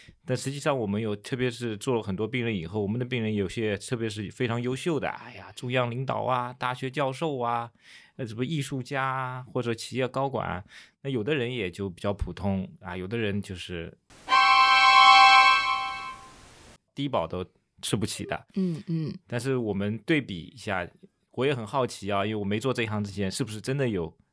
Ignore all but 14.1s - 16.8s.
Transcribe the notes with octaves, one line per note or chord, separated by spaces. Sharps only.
G5 C6 C#6 E6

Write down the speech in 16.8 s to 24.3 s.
低保都吃不起的。嗯嗯。但是我们对比一下，我也很好奇啊，因为我没做这一行之前，是不是真的有？